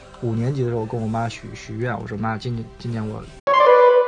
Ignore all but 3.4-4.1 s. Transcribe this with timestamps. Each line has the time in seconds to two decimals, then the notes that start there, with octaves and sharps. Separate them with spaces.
3.47 C#5
3.54 C6
3.60 D5
3.66 B4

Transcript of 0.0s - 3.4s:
五年级的时候，我跟我妈许许愿，我说妈，今年今年我